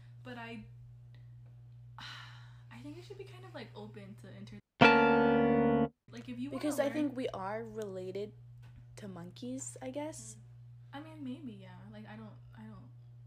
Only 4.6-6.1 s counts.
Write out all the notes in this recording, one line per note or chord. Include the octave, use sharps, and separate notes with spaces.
D2 A#3 B3 C#4 A#4 A5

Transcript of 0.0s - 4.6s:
But I, I think it should be kind of like open to inter.